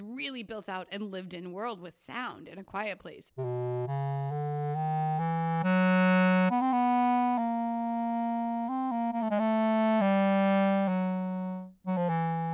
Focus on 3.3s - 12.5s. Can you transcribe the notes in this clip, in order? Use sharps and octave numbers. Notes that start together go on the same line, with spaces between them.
C3
B2
C#3
D3
D#3
E3
F#3
B3
C4
B3
A#3
C4
A#3
A#3
A3
G#3
A3
G3
F#3
F#3
F3
E3